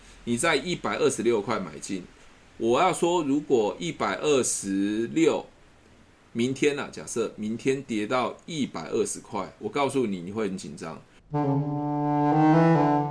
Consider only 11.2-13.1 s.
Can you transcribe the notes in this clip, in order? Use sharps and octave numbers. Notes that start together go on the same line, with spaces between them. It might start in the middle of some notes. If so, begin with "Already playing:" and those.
D3
C#3
D3
D#3
E3
D3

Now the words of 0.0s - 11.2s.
你在一百二十六块买进。我要说，如果一百二十六，明天呢、啊？假设明天跌到一百二十块，我告诉你，你会很紧张。